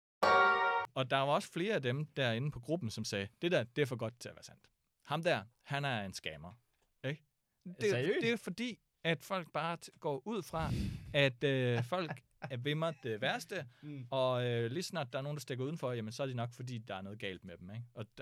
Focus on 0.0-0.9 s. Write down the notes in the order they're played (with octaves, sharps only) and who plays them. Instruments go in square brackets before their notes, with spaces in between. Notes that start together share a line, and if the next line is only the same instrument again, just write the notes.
[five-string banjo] G4 C#5 [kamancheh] A#4 [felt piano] F#5 A#5 C#7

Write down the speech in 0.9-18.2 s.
Og der var også flere af dem derinde på gruppen, som sagde, det der, det er for godt til at være sandt. Ham der, han er en scammer. Ikke? Det, Seriøst? det er fordi, at folk bare går ud fra, at øh, folk er ved mig det værste, Mm. og øh, lige snart der er nogen, der stikker udenfor, jamen så er det nok, fordi der er noget galt med dem. Ikke? Og,